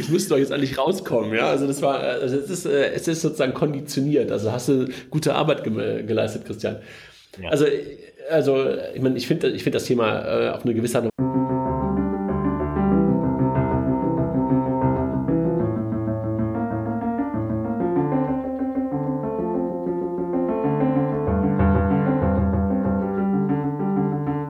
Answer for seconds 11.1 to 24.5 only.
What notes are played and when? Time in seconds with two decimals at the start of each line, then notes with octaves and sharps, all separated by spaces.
11.18 C3
11.34 C3
11.49 C3
11.65 D2
11.81 G3
11.97 D4
12.13 G3
12.28 D2
12.44 D4
12.60 D2
12.76 G3
12.92 E3
13.07 C3
13.23 C2
13.39 C3
13.55 C2
13.71 C2
13.86 C3
14.02 E3
14.17 C2
14.34 C3
14.50 C3
14.66 C3
14.82 C2
14.96 C2
15.13 C2
15.28 E3
15.45 F3
15.60 A2
15.76 A2
15.92 A2
16.07 A2
16.23 A2
16.39 A2
16.55 A#3
16.70 A2
16.85 A#3
17.01 A#3
17.18 D4
17.34 A2
17.50 A2
17.64 A#3
17.80 F3
17.96 D3
18.12 C4
18.28 C4
18.44 C4
18.59 C4
18.75 C4
18.92 D3
19.06 C4
19.23 A3
19.38 F3
19.54 C4
19.70 F3
19.86 F3
20.01 F3
20.18 F3
20.33 C4
20.48 A3
20.64 D3
20.80 C4
20.95 D3
21.12 A3
21.27 G2
21.43 D3
21.59 G2
21.75 G2
21.90 D3
22.06 C4
22.22 G2
22.37 G2
22.53 G2
22.70 C4
22.85 G2
23.01 G3
23.17 G3
23.33 D3
23.49 D3
23.64 D3
23.79 G3
23.96 D3
24.12 D3
24.27 D3